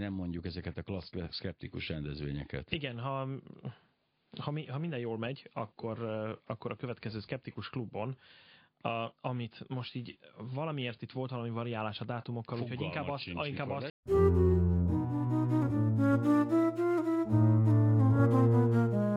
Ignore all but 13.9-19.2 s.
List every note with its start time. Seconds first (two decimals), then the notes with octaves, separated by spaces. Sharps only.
14.09 F2 G4
14.35 F#4
14.89 B2 D#4
15.09 D4
15.29 D#4
15.49 D#4
15.62 C#4
15.69 A2 D4
15.96 C#4
16.10 A#2
16.24 D4
16.50 E4
16.77 F4
16.98 D#4
17.04 E4
17.30 A2 D#4
17.65 D#4
17.71 D4
18.00 C4
18.10 A#2 C#4
18.31 C4
18.51 B3
18.71 A#3
18.91 G#3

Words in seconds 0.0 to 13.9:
nem mondjuk ezeket a klassz szkeptikus rendezvényeket. Igen, ha, ha, mi, ha minden jól megy, akkor, akkor a következő szkeptikus klubon a, amit most így valamiért itt volt valami variálás a dátumokkal, úgyhogy inkább, azt, inkább, azt